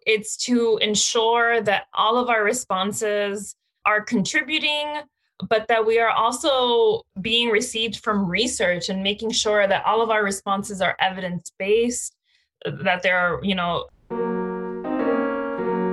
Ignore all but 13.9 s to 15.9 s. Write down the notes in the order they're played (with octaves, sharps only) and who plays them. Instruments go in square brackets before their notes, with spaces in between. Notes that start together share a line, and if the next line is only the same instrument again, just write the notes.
[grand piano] F#3 A#3
C4 D#4
A#3 C#4
F#3 A#3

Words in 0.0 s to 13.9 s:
it's to ensure that all of our responses are contributing, but that we are also being received from research and making sure that all of our responses are evidence based that they're you know